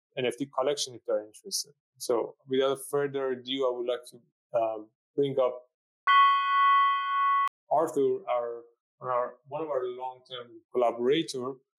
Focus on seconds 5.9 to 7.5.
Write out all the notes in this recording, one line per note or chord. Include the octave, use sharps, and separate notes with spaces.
C#6 F#6 B6 C7 G7